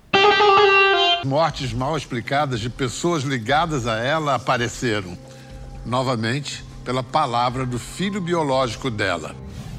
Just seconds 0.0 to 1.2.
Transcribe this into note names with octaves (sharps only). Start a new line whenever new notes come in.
G4
G#4
G4
G#4
G4
G#4
G4
F4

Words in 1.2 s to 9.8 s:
mortes mal explicadas de pessoas ligadas a ela apareceram novamente, pela palavra do filho biológico dela.